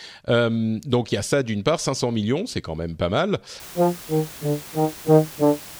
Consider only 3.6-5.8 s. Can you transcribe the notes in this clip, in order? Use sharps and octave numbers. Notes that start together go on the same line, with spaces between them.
F3
D#3
D3
D#3
D#3
D3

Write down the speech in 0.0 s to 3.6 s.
Euh, donc il y a ça d'une part, 500 millions, c'est quand même pas mal.